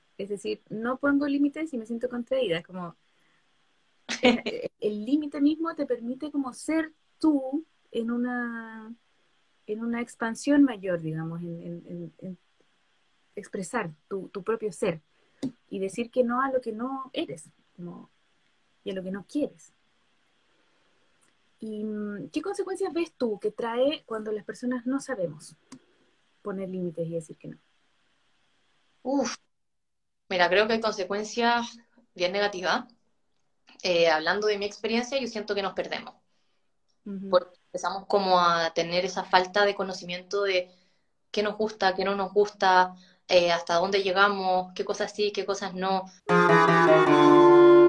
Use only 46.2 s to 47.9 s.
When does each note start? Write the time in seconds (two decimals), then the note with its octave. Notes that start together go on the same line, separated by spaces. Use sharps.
46.29 F3 G#4
46.48 E3 G#4
46.67 E3 G4
46.80 F4
46.87 D#3 F#4
47.06 D3 F4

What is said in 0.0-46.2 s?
Es decir, no pongo límites y me siento contraída. Es como eh, el límite mismo te permite como ser tú en una en una expansión mayor, digamos, en, en, expresar tu, propio ser y decir que no a lo que no eres. como, y a lo que no quieres. ¿Y mm, qué consecuencias ves tú que trae cuando las personas no sabemos poner límites y decir que no? Uf, mira, creo que hay consecuencias bien negativas. Eh, hablando de mi experiencia, yo siento que nos perdemos. Porque empezamos como a tener esa falta de conocimiento de qué nos gusta, qué no nos gusta, eh, hasta dónde llegamos, qué cosas sí, qué cosas no.